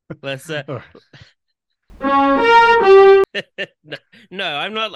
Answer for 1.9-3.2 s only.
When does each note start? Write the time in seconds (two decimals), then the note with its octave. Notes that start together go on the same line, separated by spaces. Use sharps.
2.03 C#4
2.40 A#4
2.83 G4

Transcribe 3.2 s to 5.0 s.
no, I'm not.